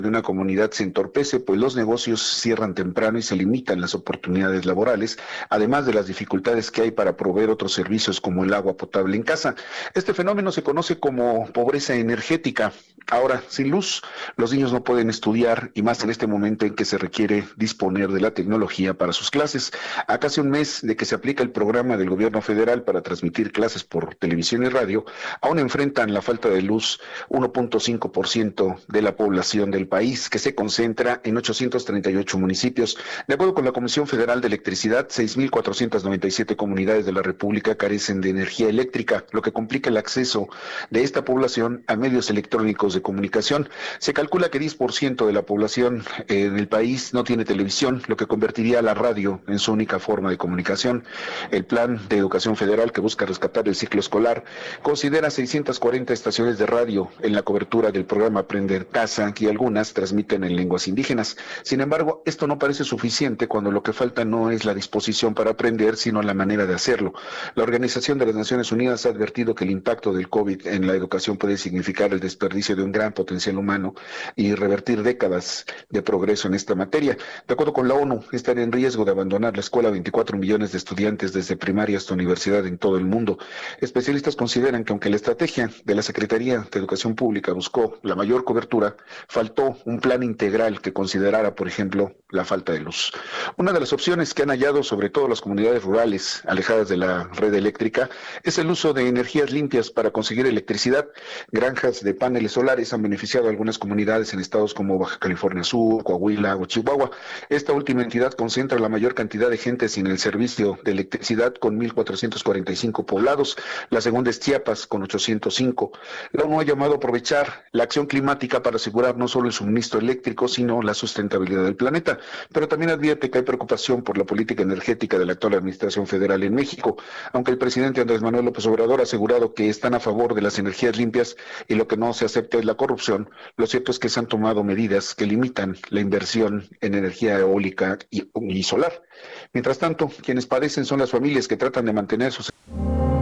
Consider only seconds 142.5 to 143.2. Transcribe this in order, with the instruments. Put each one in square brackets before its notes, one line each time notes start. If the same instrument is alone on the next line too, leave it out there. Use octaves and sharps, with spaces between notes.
[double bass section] D#2 C#3 G3 C4